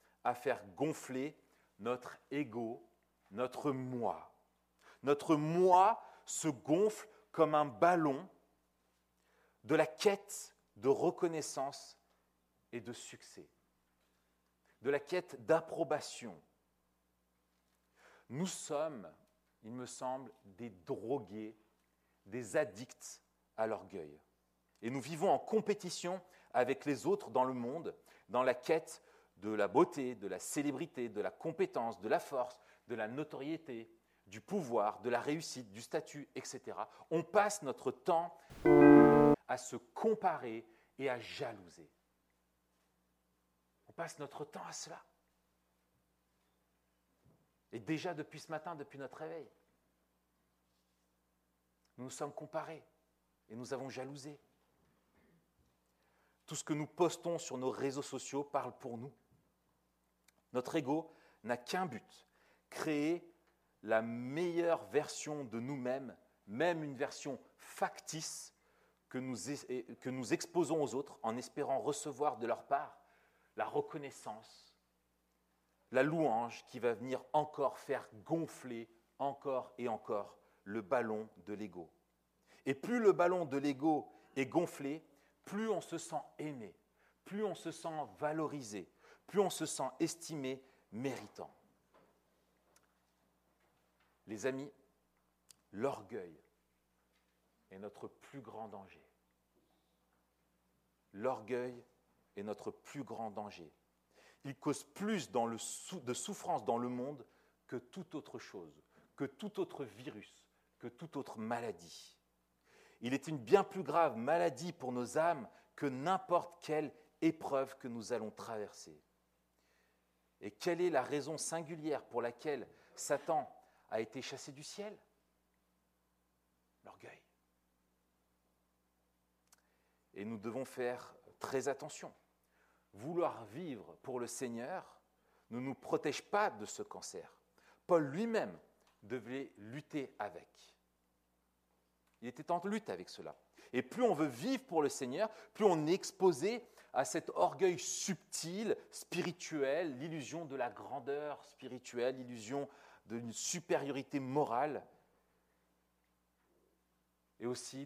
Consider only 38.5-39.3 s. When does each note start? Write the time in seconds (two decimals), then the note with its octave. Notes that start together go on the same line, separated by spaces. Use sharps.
38.66 D3 F4
38.81 D4
38.97 A#3
39.12 A#4